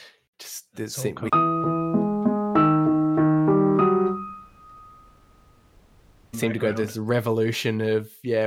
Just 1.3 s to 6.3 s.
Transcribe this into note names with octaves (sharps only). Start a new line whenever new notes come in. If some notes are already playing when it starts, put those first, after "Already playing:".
E3 D#6
E3
G#3
G#3
D#3 E6
D#3
D#3
G3
F#3 D#6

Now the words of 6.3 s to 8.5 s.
seem to go this revolution of yeah,